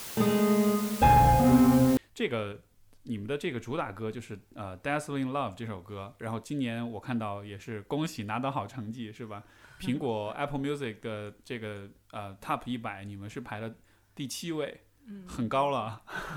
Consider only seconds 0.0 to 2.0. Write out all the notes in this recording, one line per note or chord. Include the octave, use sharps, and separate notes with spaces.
G#3 A3
D#1 A#1 D3 C5 F5 G#5
C3 B3 C4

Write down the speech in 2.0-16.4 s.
这个 你们的这个主打歌就是呃《Dazzling Love》这首歌，然后今年我看到也是恭喜拿到好成绩是吧？苹果 Apple Music 的这个呃 Top 一百，你们是排了 第七位。嗯很高了，